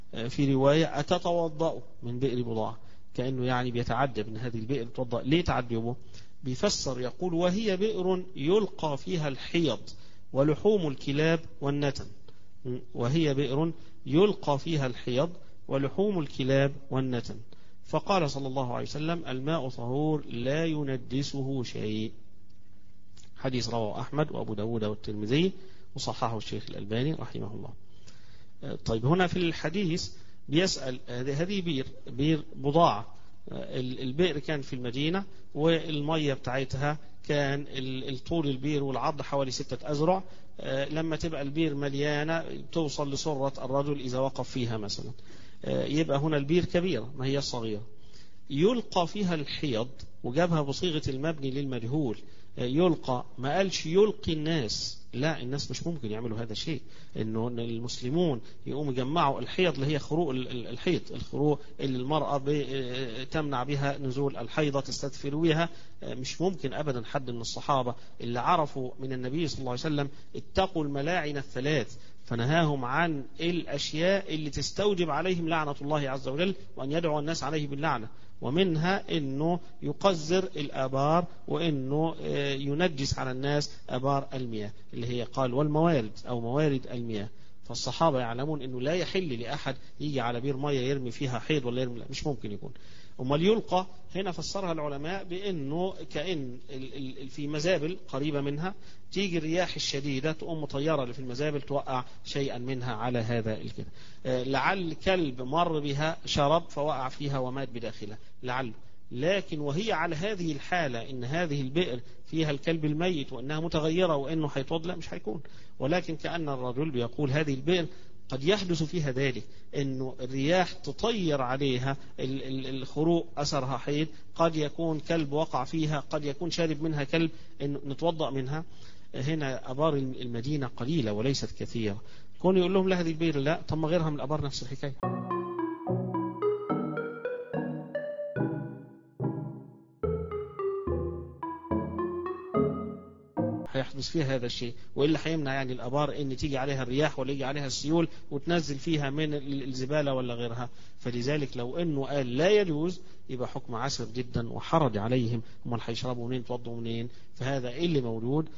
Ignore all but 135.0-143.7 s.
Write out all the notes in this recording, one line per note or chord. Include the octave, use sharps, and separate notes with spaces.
B2 F#3 B3 F#4
F4
E4
B2 F#3 B3
E4
G#4
D#3 G3 B3 D#4 A4
A#4
B4
D#3 G3 B3 D#4 C#5
D5
C3 D#3 G#3 C#4 E4 B4
C3 D#3 G#3 C#4 E4
E2 C#3 E3 A4
G#4
G4
E2 C#3 E3 F4
E4
F2 D3 F#3 A3 E4
F4
F#4
F2 D3 F#3 A3 G#4
A2 F3 A#3 D#4